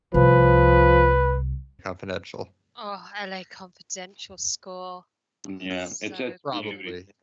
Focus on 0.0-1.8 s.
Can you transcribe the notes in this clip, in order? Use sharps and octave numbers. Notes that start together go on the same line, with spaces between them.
C2 F3 B4